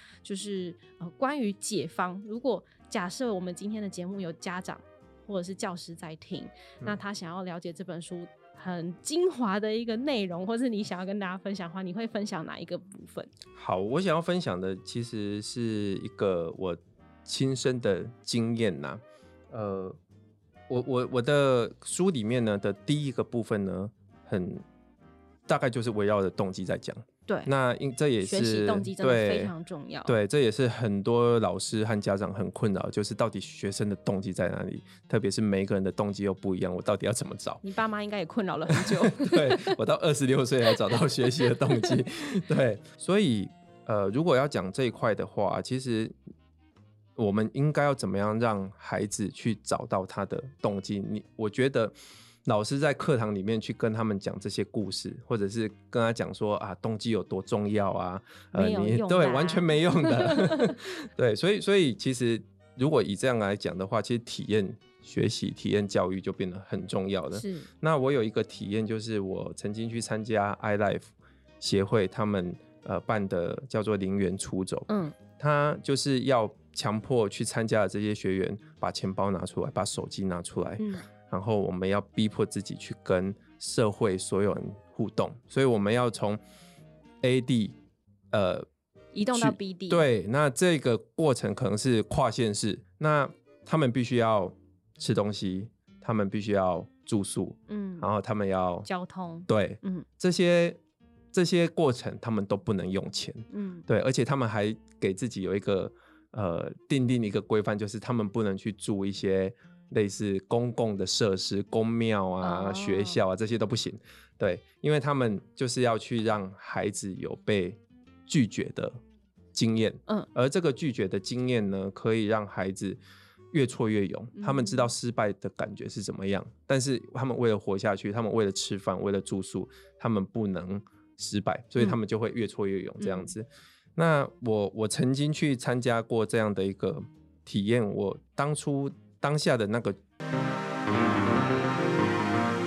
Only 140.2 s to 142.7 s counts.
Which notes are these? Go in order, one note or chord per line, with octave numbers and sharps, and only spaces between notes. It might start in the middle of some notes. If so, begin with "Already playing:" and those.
Already playing: D#3 G3 C4
C3
G#2
A#2
G#2
G2
A#2
C3 F3 C4 F4 A#4
C3
C3
D#3
G#2
G#2
A#2